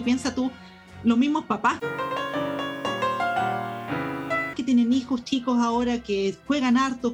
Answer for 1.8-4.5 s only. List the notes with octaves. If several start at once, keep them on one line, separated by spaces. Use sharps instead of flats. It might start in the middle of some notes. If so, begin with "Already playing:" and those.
F#2 C#3 E3 A#4
C5
C5
C#5
F#2 C#3 E3 D5
C#5
A#2 G3 C#5
C5
F5
A#2 G3 F#5
F2 C#3 E3
E5